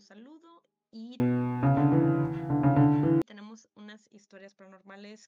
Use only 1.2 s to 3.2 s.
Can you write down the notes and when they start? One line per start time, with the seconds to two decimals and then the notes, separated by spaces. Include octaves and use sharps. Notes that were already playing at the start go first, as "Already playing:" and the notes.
Already playing: B2
1.63 C#3
1.77 D3
1.92 E3
2.50 D3
2.63 C#3
2.76 D3
3.03 E3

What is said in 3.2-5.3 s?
tenemos unas historias paranormales